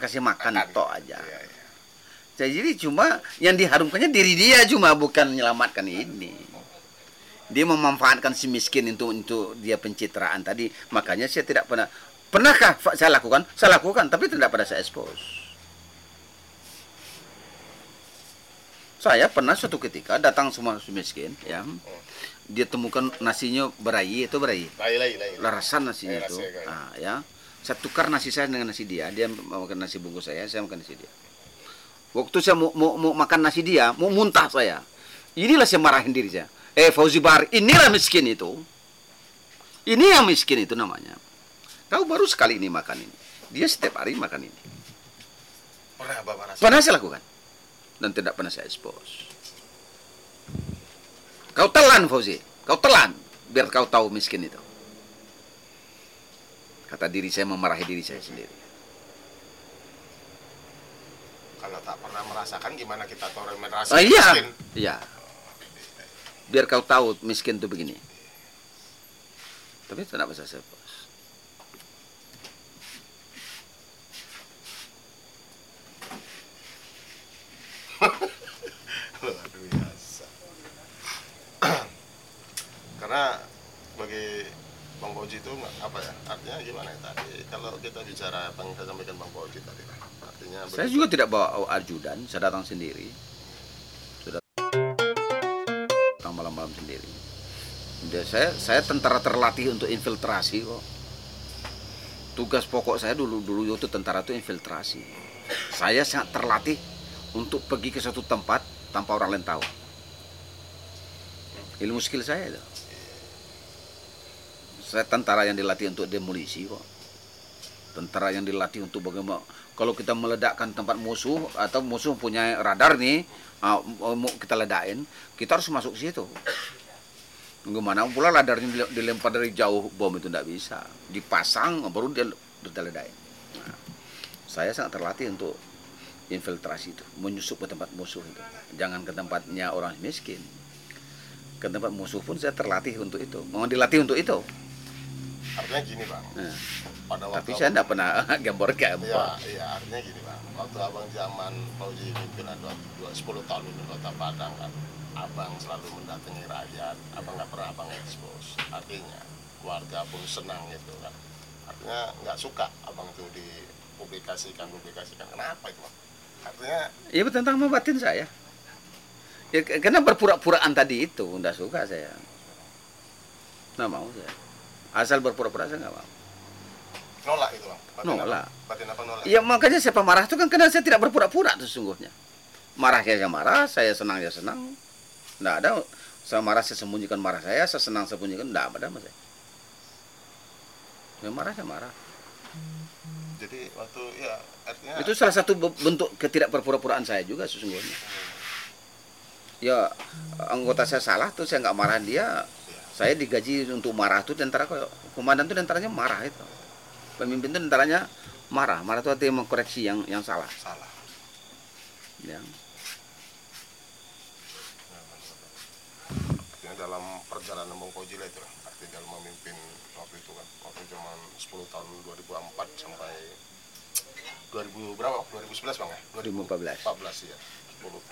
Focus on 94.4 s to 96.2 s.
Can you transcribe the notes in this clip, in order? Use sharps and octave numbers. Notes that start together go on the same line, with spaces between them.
F#4
C3
A#3
A4
C4
F#4
A#3
C5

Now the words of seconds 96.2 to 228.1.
datang malam-malam sendiri. Saya saya tentara terlatih untuk infiltrasi kok. Tugas pokok saya dulu dulu itu tentara itu infiltrasi. Saya sangat terlatih untuk pergi ke suatu tempat tanpa orang lain tahu. Ilmu skill saya itu. Saya tentara yang dilatih untuk demolisi kok. Tentara yang dilatih untuk bagaimana kalau kita meledakkan tempat musuh atau musuh punya radar nih, ah, kita ledakin, kita harus masuk situ. Gimana pula radarnya dile- dilempar dari jauh bom itu tidak bisa. Dipasang baru dia ledakin. Nah, saya sangat terlatih untuk infiltrasi itu, menyusup ke tempat musuh itu. Jangan ke tempatnya orang miskin. Ke tempat musuh pun saya terlatih untuk itu. Mau dilatih untuk itu. artinya gini Bang. Nah, Pada waktu tapi saya tidak pernah gambar-gambar. Iya, iya artinya gini bang. Waktu abang zaman Fauzi mimpin ada dua sepuluh tahun di Kota Padang kan, abang selalu mendatangi rakyat, abang nggak pernah abang expose. Artinya warga pun senang gitu kan. Artinya nggak suka abang itu dipublikasikan, publikasikan. Kenapa itu bang? Artinya Ya tentang membatin saya. Ya, karena berpura-puraan tadi itu, tidak suka saya. Nggak mau saya. Asal berpura-pura saya nggak mau. nolak itu bang. Batin Nolak. Apa? Batin apa nolak? Ya makanya saya pemarah itu kan karena saya tidak berpura-pura sesungguhnya. Marah saya marah, saya senang ya senang. Nggak ada saya marah saya sembunyikan marah saya, saya senang saya sembunyikan, nggak ada sama saya. Ya marah saya marah. Jadi waktu ya artinya Itu salah satu be- bentuk ketidakberpura-puraan saya juga sesungguhnya. Ya anggota saya salah tuh saya nggak marahin dia. Saya digaji untuk marah tuh tentara kok komandan tuh tentaranya marah itu. Pemimpin tuh tentaranya marah. Marah itu artinya mengkoreksi yang yang salah. salah. Ya. Artinya dalam perjalanan Bang Fauzi lah itu. Artinya dalam memimpin waktu itu kan. Waktu zaman 10 tahun 2004 sampai 2000 berapa? 2011 Bang ya? 2014. 14 ya. 10